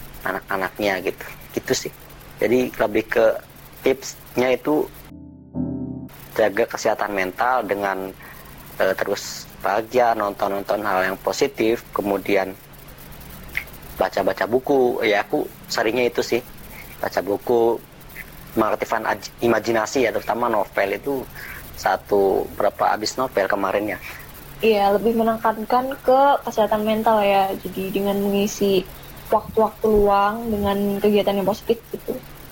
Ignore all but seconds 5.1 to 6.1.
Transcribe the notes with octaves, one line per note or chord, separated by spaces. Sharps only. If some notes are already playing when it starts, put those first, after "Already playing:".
Already playing: E2 C3 G3 D4
E2 C3 G3 D4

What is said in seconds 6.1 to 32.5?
jaga kesehatan mental dengan eh, terus bahagia nonton-nonton hal yang positif kemudian baca-baca buku. Ya aku seringnya itu sih baca buku mengaktifkan aj- imajinasi ya terutama novel itu satu berapa habis novel kemarin ya Iya, lebih menekankan ke kesehatan mental ya. Jadi dengan mengisi waktu-waktu luang dengan kegiatan yang positif gitu.